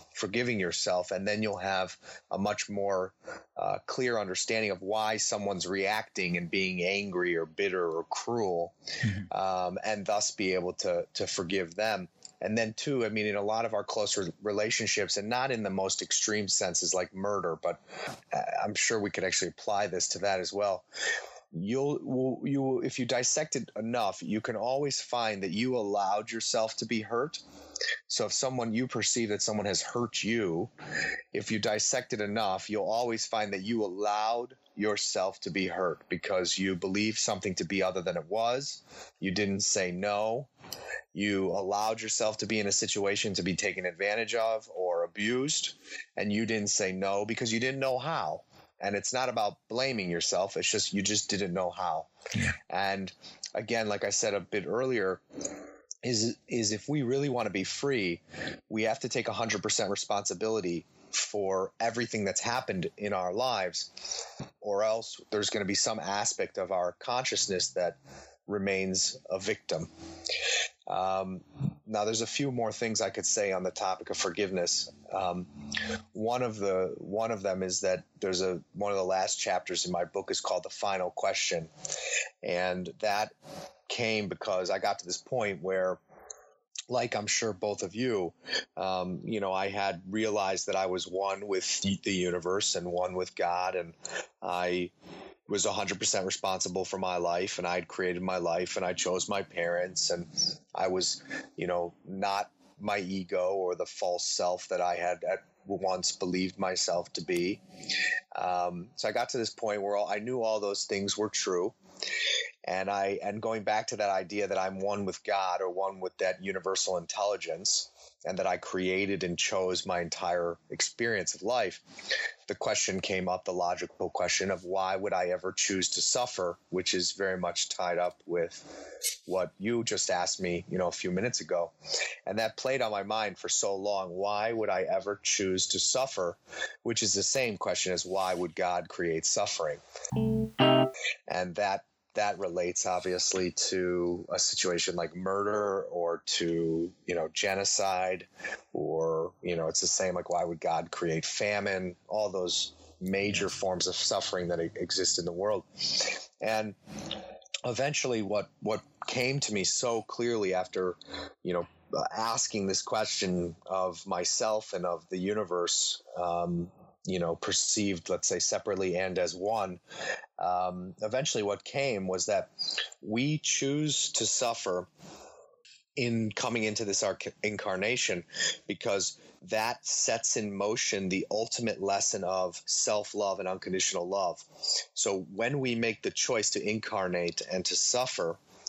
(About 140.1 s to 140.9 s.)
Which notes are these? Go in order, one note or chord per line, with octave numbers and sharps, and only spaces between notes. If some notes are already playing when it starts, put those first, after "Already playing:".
C2 A3
C3 A3 D#4 G4 E5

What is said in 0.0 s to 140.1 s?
forgiving yourself and then you'll have a much more uh, clear understanding of why someone's reacting and being angry or bitter or cruel mm-hmm. um, and thus be able to to forgive them and then two, I mean, in a lot of our closer relationships, and not in the most extreme senses like murder, but uh, I'm sure we could actually apply this to that as well. You'll you if you dissect it enough, you can always find that you allowed yourself to be hurt. So if someone you perceive that someone has hurt you, if you dissect it enough, you'll always find that you allowed yourself to be hurt because you believed something to be other than it was. You didn't say no you allowed yourself to be in a situation to be taken advantage of or abused and you didn't say no because you didn't know how. And it's not about blaming yourself. It's just, you just didn't know how. Yeah. And again, like I said a bit earlier, is, is if we really want to be free, we have to take 100% responsibility for everything that's happened in our lives, or else there's going to be some aspect of our consciousness that remains a victim. Um, now, there's a few more things I could say on the topic of forgiveness. Um, one of the one of them is that there's a one of the last chapters in my book is called the final question, and that came because I got to this point where like I'm sure both of you, um, you know, I had realized that I was one with the universe and one with God, and I was 100% responsible for my life, and I had created my life, and I chose my parents, and I was, you know, not my ego or the false self that I had at once believed myself to be. Um, so I got to this point where all, I knew all those things were true and I and going back to that idea that I'm one with God or one with that universal intelligence and that I created and chose my entire experience of life, the question came up, the logical question of why would I ever choose to suffer, which is very much tied up with what you just asked me, you know, a few minutes ago. And that played on my mind for so long. Why would I ever choose to suffer? Which is the same question as why would God create suffering?